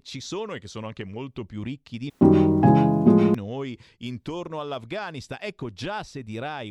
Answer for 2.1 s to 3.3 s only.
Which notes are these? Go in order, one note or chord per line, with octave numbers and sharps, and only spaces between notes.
F#2 D#3 G3
C#3 E3 G#3 G#5
A2 F3 G#3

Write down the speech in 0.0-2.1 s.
ci sono e che sono anche molto più ricchi di